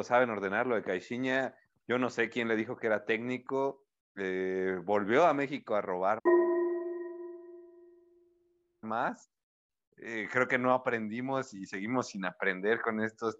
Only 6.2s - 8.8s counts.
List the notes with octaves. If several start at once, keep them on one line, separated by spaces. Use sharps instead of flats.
F4 F#4 E5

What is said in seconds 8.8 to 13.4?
más. Eh, creo que no aprendimos y seguimos sin aprender con estos